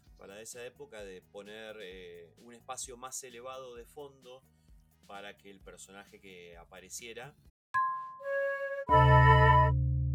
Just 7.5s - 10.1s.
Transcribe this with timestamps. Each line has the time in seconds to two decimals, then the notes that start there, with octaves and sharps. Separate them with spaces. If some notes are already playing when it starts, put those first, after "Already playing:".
7.74 C6 G#6
8.22 C#5
8.89 D2 C3 A4 D#5 B5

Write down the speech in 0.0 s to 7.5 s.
para esa época de poner eh, un espacio más elevado de fondo para que el personaje que apareciera